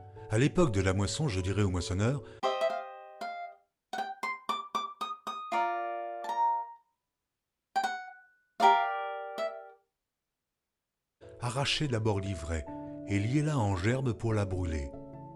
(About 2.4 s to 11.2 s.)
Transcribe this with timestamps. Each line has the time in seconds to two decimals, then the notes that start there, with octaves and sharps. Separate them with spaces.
2.43 G4 C5 D#5 E5
2.61 E5
2.70 F5
3.21 F5
3.93 F#5
3.98 G5
4.23 C6
4.49 D6
4.75 D6
5.01 D#6
5.27 D#6
5.52 F4 A#4 D5
6.24 A5
6.29 A#5
7.76 G5
7.84 F#5
8.60 G4 A#4 D5 F5
9.38 E5